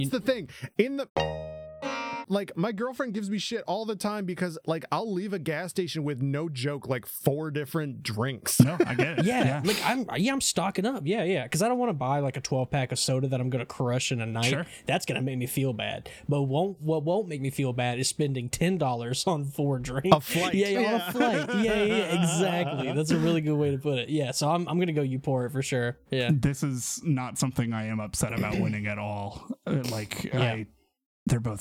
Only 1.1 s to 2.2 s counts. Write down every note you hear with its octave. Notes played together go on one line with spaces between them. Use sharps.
D#2 D#5 A#5
A#3 C4 C#4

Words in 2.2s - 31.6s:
like, my girlfriend gives me shit all the time because like I'll leave a gas station with no joke like four different drinks. No, I get it. Yeah, like I'm yeah, I'm stocking up. Yeah, yeah, because I don't want to buy like a 12 pack of soda that I'm gonna crush in a night. Sure. That's gonna make me feel bad. But won't what won't make me feel bad is spending ten dollars on four drinks. A flight. Yeah, yeah, on a flight. Yeah, yeah, yeah, exactly. That's a really good way to put it. Yeah, so I'm I'm gonna go you pour it for sure. Yeah. This is not something I am upset about winning at all. Uh, Like I they're both